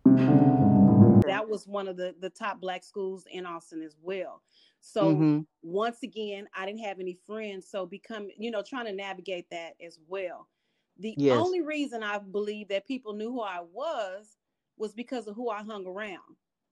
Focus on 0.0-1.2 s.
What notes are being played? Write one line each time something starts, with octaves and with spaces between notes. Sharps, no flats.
C3
D3
C#3
G#2
G2
A2
A#2